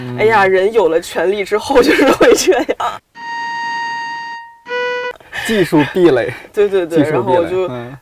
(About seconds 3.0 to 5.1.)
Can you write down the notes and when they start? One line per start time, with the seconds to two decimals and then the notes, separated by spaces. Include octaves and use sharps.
3.21 A#5
4.69 B4